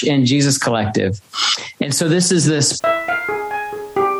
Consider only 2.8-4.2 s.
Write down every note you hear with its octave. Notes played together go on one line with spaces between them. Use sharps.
E5
F5
G#4
G#5
G#4
G4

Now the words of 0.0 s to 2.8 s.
in Jesus Collective. And so this is this